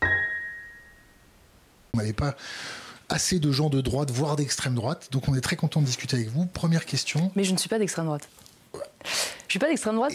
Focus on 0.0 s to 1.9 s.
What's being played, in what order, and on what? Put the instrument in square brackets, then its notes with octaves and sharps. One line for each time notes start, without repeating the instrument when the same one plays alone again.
[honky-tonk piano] G#6 A#6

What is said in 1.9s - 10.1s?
n'avait pas assez de gens de droite, voire d'extrême droite. Donc on est très content de discuter avec vous. Première question. Mais je ne suis pas d'extrême droite. Je suis pas d'extrême droite.